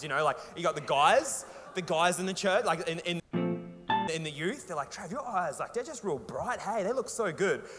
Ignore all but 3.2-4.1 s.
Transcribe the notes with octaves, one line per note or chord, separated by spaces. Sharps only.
A#2 F3 A3 C4
A#2 G3 A5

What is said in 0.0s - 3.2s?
you know, like you got the guys, the guys in the church, like in, in,